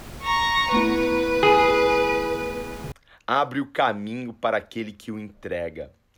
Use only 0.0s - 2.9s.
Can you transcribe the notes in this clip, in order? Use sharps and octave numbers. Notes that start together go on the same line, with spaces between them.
A#5 C#6
A3 B3 E4 B4
G#4